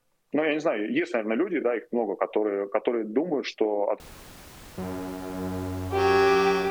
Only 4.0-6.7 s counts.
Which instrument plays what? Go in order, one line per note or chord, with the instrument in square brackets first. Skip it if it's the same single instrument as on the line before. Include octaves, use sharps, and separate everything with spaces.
[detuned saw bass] F#2
[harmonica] F#3 [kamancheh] G4